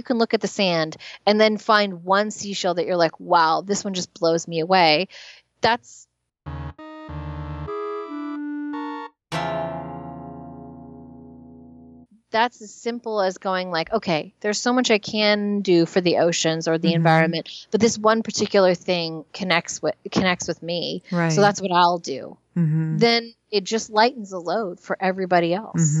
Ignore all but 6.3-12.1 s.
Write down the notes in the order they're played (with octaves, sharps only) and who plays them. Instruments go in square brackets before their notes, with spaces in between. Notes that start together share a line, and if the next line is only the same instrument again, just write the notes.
[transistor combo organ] D#2 C#3
D#4
D#2 D3
[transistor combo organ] E4 D6 [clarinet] G#4
[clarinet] D4
[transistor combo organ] A#4 A5 C#6
[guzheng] E2 C#3 F3 F4 E5 C6